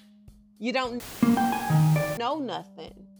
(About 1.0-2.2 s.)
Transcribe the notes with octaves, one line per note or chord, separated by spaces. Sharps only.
A#3
G5
G#5
D#3
D5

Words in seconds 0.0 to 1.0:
you don't